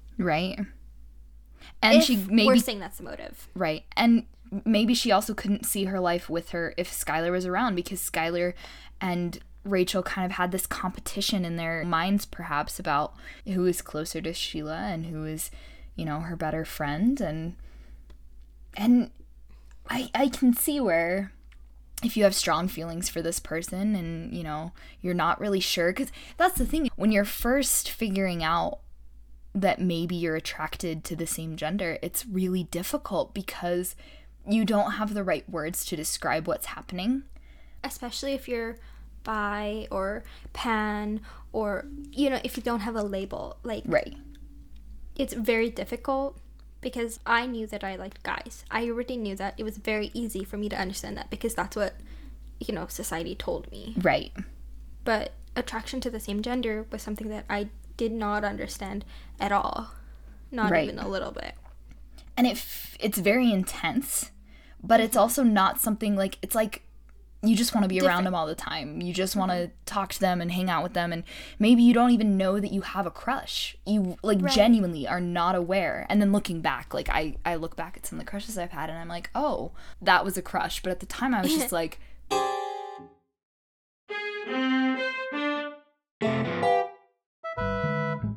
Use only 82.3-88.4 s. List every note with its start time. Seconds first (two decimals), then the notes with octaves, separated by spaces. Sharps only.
82.31 G4 G#4 C5 D5
84.10 G#4
84.50 C4
84.98 C5
85.33 D4
86.22 C3 A3 G#4 E5
86.45 F3 B3
86.62 G4 B4 F5 G#5
87.44 E5
87.57 G1 G2 B4 E5
87.83 D3 D#3 G#3
88.20 D1 A1 G#3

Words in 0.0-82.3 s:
right? And if she we're saying that's the motive. Right. And maybe she also couldn't see her life with her if Skylar was around because Skylar and Rachel kind of had this competition in their minds, perhaps, about who is closer to Sheila and who is, you know, her better friend. And, and I, I can see where if you have strong feelings for this person and, you know, you're not really sure, because that's the thing. When you're first figuring out that maybe you're attracted to the same gender, it's really difficult because you don't have the right words to describe what's happening. Especially if you're bi or pan or, you know, if you don't have a label. Like, Right. it's very difficult because I knew that I liked guys. I already knew that. It was very easy for me to understand that because that's what, you know, society told me. Right. But attraction to the same gender was something that I did not understand at all. Not Right. even a little bit. And it f- it's very intense, but it's also not something like it's like you just want to be around them all the time. You just want to talk to them and hang out with them and maybe you don't even know that you have a crush. You like Right. genuinely are not aware. And then looking back, like I I look back at some of the crushes I've had and I'm like, "Oh, that was a crush." But at the time I was just like,